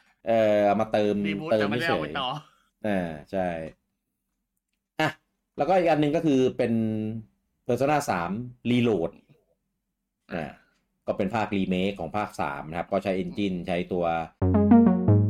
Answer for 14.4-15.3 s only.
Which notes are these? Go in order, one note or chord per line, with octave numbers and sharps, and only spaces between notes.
F#2
G#3
A#3
F#3
G#2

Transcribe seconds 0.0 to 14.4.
เออเอามาเติมรีบูตเติแต่มไม่ไม่ได้เฉเอาไปยต่ออ่าใช่อะแล้วก็อีกอันหนึ่งก็คือเป็น Persona 3 Reload อ่า ก็เป็นภาครีเมคของภาค 3 นะครับ ก็ใช้เอนจินใช้ตัว